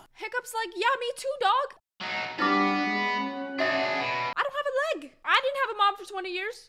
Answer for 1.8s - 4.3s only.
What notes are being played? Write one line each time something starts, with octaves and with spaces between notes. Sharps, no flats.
F#3 D#4
G3 B3 D4 E4 B4 D6
G#3
C#4 F#5
D4 F#4 G#4 E5 A5
B2